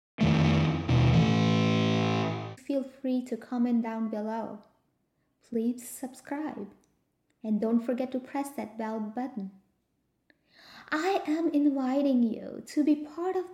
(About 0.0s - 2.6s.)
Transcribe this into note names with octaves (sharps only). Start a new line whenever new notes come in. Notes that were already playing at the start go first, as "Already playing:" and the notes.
F2 D#3 A3
D#2 B2
A2 E3